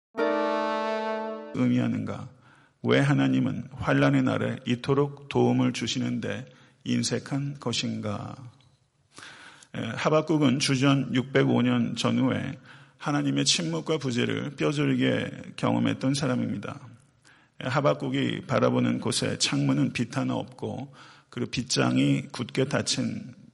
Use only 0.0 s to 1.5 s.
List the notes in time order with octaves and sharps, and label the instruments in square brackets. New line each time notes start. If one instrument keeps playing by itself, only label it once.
[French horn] A3 [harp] D#4 A#4 D5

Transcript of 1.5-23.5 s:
의미하는가? 왜 하나님은 환란의 날에 이토록 도움을 주시는데 인색한 것인가? 하박국은 주전 605년 전후에 하나님의 침묵과 부재를 뼈저리게 경험했던 사람입니다. 하박국이 바라보는 곳에 창문은 빛 하나 없고 그리고 빗장이 굳게 닫힌